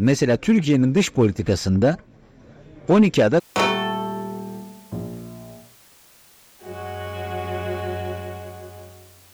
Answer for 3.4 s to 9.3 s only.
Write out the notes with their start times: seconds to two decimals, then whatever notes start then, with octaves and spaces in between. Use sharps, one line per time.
3.56 D#1 F#3 A3 G4 A4
4.92 A#1
6.63 F#2 F#3 G#3 F#4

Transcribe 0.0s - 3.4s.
mesela Türkiye'nin dış politikasında 12 ada